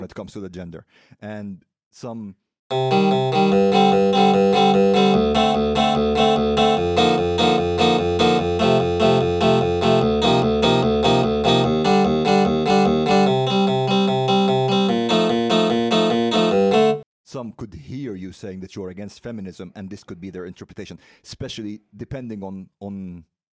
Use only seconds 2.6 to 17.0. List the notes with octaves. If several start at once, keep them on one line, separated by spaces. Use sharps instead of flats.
C3
D#3 G3
C3
D#3 G3
G2
D3 G3 C4
G2
D3 G3 C4
G2
D3 G3 C4
G2
D3 G3 C4
D2
D3 A3 C4
D2
D3 A3 C4
D2
D3 A3 C4
D2
D3 A3 C4
F2
D3 F3 A#3 D#4
F2
D3 F3 A#3 D#4
F2
D3 F3 A#3 D#4
F2
D3 F3 A#3 D#4
F2
C3 F3 A3
F2
C3 F3 A3
F2
C3 F3 A3
F2
C3 F3 A3
D2
C3 F3 A#3 D#4
D2
C3 F3 A#3 D#4
D2
C3 F3 A#3 D#4
D2
C3 F3 A#3 D#4
D#2
D3 G3 D4
D#2
D3 G3 D4
D#2
D3 G3 D4
D#2
D3 G3 D4
C3
G3 C4
C3
G3 C4
C3
G3 C4
C3
G3 C4
A#2
F3 A3 D#4
A#2
F3 A3 D#4
A#2
F3 A3 D#4
A#2
F3 A3 D#4
G2
D3 A3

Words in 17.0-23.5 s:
some could hear you saying that you're against feminism, and this could be their interpretation, especially depending on on